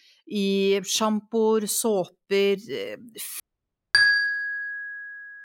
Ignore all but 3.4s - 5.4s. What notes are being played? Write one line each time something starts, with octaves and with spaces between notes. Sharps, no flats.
G#6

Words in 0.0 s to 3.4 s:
I sjampoer, såper, eh,